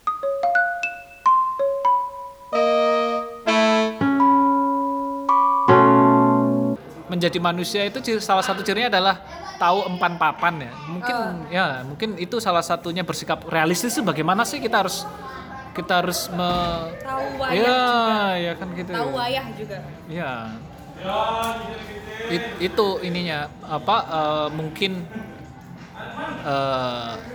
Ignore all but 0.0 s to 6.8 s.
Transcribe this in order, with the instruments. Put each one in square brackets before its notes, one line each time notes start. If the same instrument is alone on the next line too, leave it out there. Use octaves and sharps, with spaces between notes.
[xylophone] D#6
C#5
F5
F#6
E7
C6
C#5
B5
[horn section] A#3 D#5
A3 E4
[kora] C#4
[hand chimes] B5
B5 C#6 D6
[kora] B2 A3 C#4 [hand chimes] A5 C6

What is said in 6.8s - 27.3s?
menjadi manusia itu salah satu cirinya adalah tahu empan papan ya. Mungkin ya mungkin itu salah satunya bersikap realistis itu bagaimana sih kita harus kita harus me Tahu ya ya kan gitu. Wayah juga. ya. It- itu ininya apa eh, mungkin eh,